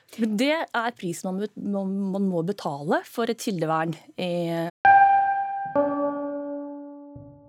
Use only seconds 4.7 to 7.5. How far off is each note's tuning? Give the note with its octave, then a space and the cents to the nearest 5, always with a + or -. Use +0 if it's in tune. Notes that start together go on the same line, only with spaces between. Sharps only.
G5 +15
D4 -40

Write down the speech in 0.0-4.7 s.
Det er prisen man må betale for et kildevern i,